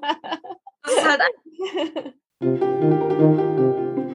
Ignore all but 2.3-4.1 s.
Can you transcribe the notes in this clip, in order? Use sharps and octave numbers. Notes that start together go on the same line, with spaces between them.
C3 F4
G4
D#3 F4
G4
A#4
G4
D#3 F4
G4
C3 G4
F4
C4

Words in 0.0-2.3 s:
Das ist halt